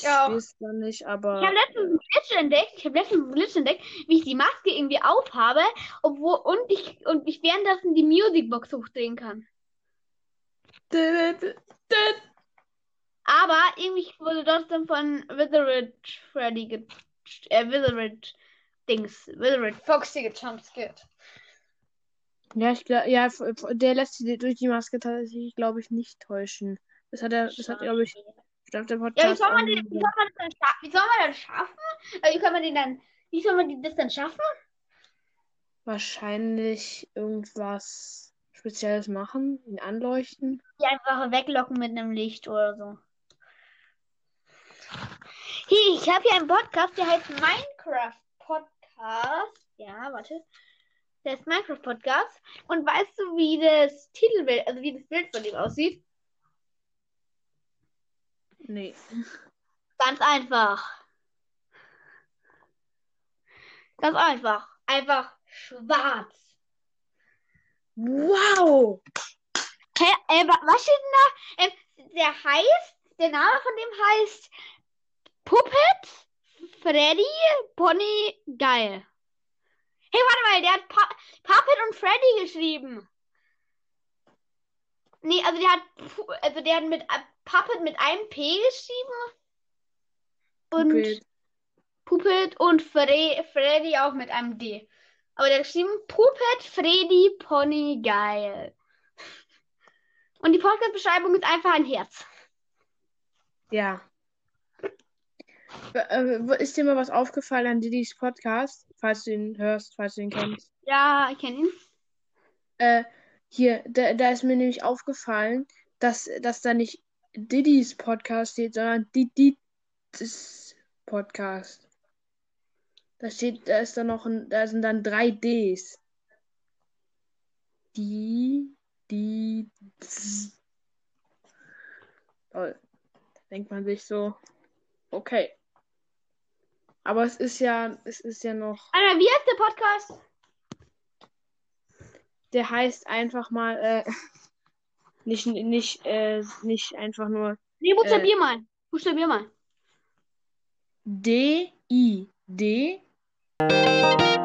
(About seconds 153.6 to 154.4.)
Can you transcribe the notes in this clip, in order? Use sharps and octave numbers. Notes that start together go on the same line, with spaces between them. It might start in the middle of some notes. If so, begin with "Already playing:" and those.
Already playing: D#3
G3 C5
C4 C5
D#4
F3 A#4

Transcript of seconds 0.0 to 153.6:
Ich es zwar nicht, aber Ich habe letztens einen Glitch entdeckt. Ich habe letztens einen Glitch entdeckt, wie ich die Maske irgendwie aufhabe, obwohl und ich und ich währenddessen die Musicbox hochdrehen kann. Aber irgendwie wurde trotzdem von Withered Freddy ge äh, Withered Dings, Withered Foxy gejumpscared. Ja, ich glaube, ja, der lässt sich durch die Maske tatsächlich, glaube ich, nicht täuschen. Das hat er, das hat, glaube ich, glaube, der Ja, wie Podcast. soll man den, wie soll man das dann scha wie soll man das schaffen? Äh, wie kann man den dann, wie soll man das dann schaffen? Wahrscheinlich irgendwas Spezielles machen, ihn anleuchten. Die einfach weglocken mit einem Licht oder so. Hier, ich habe hier einen Podcast, der heißt Minecraft Podcast. Ja, warte. Der ist Minecraft-Podcast. Und weißt du, wie das Titelbild, also wie das Bild von ihm aussieht? Nee. Ganz einfach. Ganz einfach. Einfach schwarz. Wow! Hä, äh, wa- was steht denn da? Ähm, der heißt, der Name von dem heißt Puppet Freddy Pony Geil. Hey, warte mal, der hat pa Puppet und Freddy geschrieben. Nee, also der hat, also der hat mit äh, Puppet mit einem P geschrieben. Und Puppet. Puppet und Fre Freddy auch mit einem D. Aber der hat geschrieben Puppet Freddy Pony Geil. Und die Podcast-Beschreibung ist einfach ein Herz. Ja. Äh, Ist dir mal was aufgefallen an Didis Podcast? Falls du ihn hörst, falls du ihn kennst. Ja, ich kenne ihn. Äh, hier, da, da ist mir nämlich aufgefallen, dass, dass da nicht Didis Podcast steht, sondern Didis Podcast. Da steht, da ist dann noch ein, da sind dann drei Ds. Die, die. Toll. Da denkt man sich so, okay. Aber es ist ja, es ist ja noch, Alter, wie heißt der Podcast? der heißt einfach mal, äh, nicht, nicht, äh, nicht einfach nur Nee, buchstabier mal. Buchstabier mal. D, I, D,